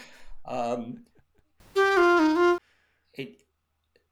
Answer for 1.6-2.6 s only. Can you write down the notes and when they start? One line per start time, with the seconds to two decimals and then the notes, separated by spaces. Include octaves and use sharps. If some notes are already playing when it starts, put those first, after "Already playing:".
1.76 G4
1.97 F4
2.19 D#4
2.36 F4